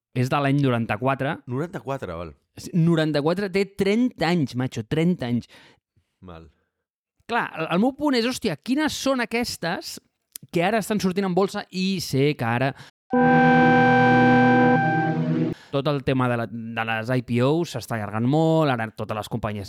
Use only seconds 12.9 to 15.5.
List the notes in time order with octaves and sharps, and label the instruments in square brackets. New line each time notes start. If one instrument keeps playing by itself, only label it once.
[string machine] B2 D#3 E3 [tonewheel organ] B3 [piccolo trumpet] G5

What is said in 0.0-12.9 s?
És de l'any 94. 94, val. 94 té 30 anys, macho, 30 anys. Mal. Clar, el meu punt és, hòstia, quines són aquestes que ara estan sortint en bolsa i sé que ara